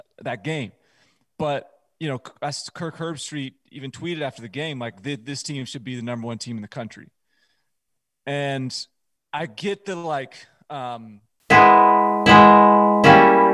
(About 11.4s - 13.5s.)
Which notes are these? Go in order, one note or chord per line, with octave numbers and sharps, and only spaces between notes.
G#3 B3 E4
G#3 B3 E4
G3 A#3 C#4 E4